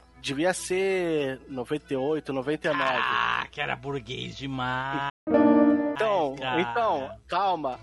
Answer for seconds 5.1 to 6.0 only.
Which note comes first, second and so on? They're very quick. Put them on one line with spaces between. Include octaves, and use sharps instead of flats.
D#4 A#3 D4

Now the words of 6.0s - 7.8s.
Então, cara. então, calma.